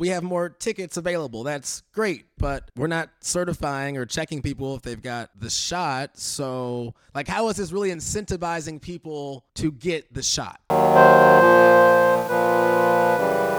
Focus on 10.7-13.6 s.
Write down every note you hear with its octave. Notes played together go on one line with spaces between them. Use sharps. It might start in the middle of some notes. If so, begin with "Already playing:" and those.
Already playing: D#2 D#3 F#3
C5
A#2 F3
A#2 F3 B4
F#2 C#3 E3 G3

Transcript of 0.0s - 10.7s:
We have more tickets available. That's great. But we're not certifying or checking people if they've got the shot. So, like, how is this really incentivizing people to get the shot?